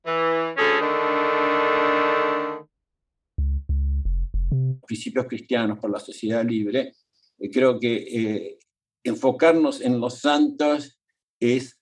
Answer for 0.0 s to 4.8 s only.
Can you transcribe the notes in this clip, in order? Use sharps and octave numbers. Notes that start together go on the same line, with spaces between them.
E3
D2 C#4 G#4 A4
D3 D#3 A3 D4
C#2
C#2
F1
F1
C3